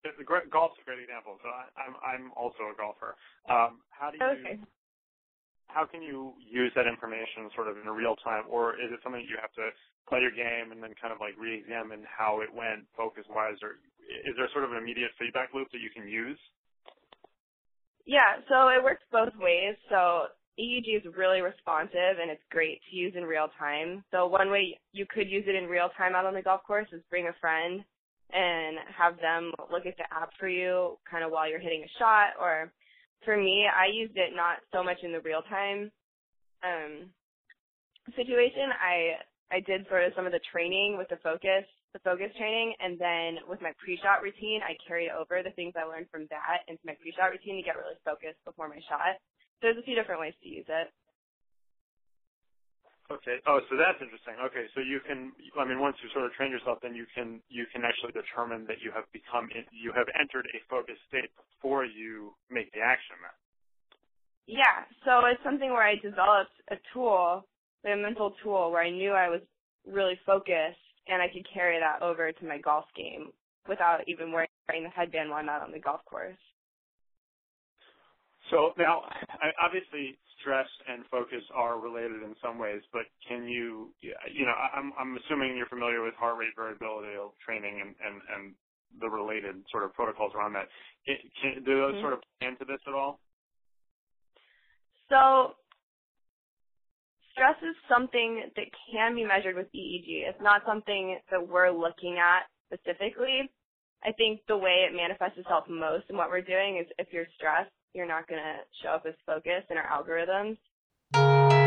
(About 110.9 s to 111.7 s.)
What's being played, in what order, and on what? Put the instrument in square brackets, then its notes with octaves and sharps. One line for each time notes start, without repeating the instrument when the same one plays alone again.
[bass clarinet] C#3 [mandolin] A#4
[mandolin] E4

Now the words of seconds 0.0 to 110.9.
golf's a great example. So I, I'm I'm also a golfer. Um, how do you okay. how can you use that information sort of in real time, or is it something that you have to play your game and then kind of like re-examine how it went focus wise, or is there sort of an immediate feedback loop that you can use? Yeah, so it works both ways. So EEG is really responsive and it's great to use in real time. So one way you could use it in real time out on the golf course is bring a friend and have them look at the app for you kind of while you're hitting a shot or for me, I used it not so much in the real time um situation. I I did sort of some of the training with the focus, the focus training, and then with my pre-shot routine, I carried over the things I learned from that into my pre-shot routine to get really focused before my shot there's a few different ways to use it. Okay. Oh, so that's interesting. Okay, so you can, I mean, once you sort of train yourself, then you can you can actually determine that you have become in, you have entered a focused state before you make the action. Then. Yeah. So it's something where I developed a tool, a mental tool, where I knew I was really focused, and I could carry that over to my golf game without even wearing the headband while I'm out on the golf course. So now, obviously, stress and focus are related in some ways, but can you, you know, I'm, I'm assuming you're familiar with heart rate variability training and, and, and the related sort of protocols around that. Can, do those mm-hmm. sort of play into this at all? So, stress is something that can be measured with EEG. It's not something that we're looking at specifically. I think the way it manifests itself most in what we're doing is if you're stressed, you're not going to show up as focus in our algorithms.